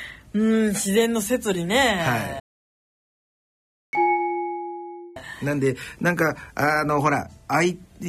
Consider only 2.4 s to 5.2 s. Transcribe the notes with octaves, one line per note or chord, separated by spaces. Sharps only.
F4 G#5 C#7